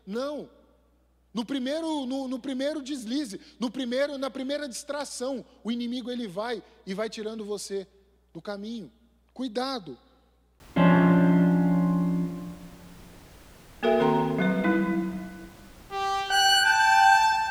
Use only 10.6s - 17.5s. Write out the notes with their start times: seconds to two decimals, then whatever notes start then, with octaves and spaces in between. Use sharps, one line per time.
10.76 F3 C#4 D4 F4
13.83 A#3 F#4 A4 A#4 E5
13.99 D#3 C4 A4 G5 A#5 C6
14.38 F#3 G3 B4
14.64 G3 D#4 E4
15.91 G4
16.30 G5 F#6
16.65 A5